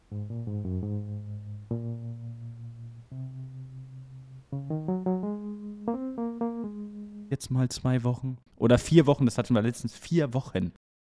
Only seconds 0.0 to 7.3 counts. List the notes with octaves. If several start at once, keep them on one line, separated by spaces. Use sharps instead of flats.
G#2
A#2
G#2
F#2
G#2
A#2
C3
C#3
D#3
F#3
F#3
G#3
A#3
C4
A#3
A#3
G#3